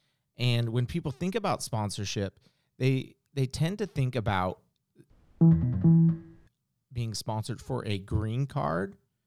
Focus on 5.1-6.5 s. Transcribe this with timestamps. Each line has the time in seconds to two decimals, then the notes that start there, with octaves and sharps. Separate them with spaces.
5.41 E3
5.52 E2
5.63 B2
5.74 F#2
5.84 E3